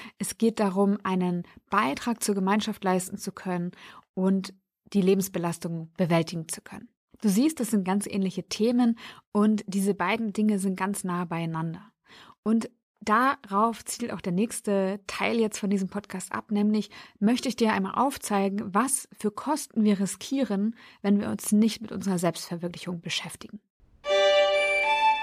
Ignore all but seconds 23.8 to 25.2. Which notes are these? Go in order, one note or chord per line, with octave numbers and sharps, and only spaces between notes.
G4 D5
D7
A5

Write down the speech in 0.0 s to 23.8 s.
Es geht darum, einen Beitrag zur Gemeinschaft leisten zu können und die Lebensbelastung bewältigen zu können. Du siehst, das sind ganz ähnliche Themen und diese beiden Dinge sind ganz nah beieinander. Und darauf zielt auch der nächste Teil jetzt von diesem Podcast ab, nämlich möchte ich dir einmal aufzeigen, was für Kosten wir riskieren, wenn wir uns nicht mit unserer Selbstverwirklichung beschäftigen.